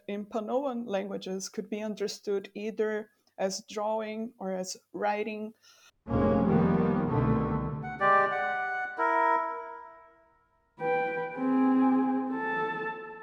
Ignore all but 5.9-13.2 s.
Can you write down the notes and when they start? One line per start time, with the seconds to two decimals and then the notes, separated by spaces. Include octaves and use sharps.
6.09 F1 F2 A#2 G#3 A#3 C#4
6.45 D#3 F3 G3 A#3 B3
7.07 C2 B2 D3 D#3 A3
7.83 F#5
8.00 G#3 G4 D5
8.32 F#5
8.98 E4 A#4
10.80 B4 G5
11.36 C4 G#4
12.31 A4 A5